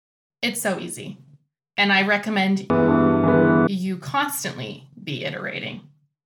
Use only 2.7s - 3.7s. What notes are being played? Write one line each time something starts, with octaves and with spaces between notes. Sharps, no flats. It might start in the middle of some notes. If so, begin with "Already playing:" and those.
Already playing: G2 E3 G#3 B3
G2
E3 G#3 B3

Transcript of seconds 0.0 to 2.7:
It's so easy. And I recommend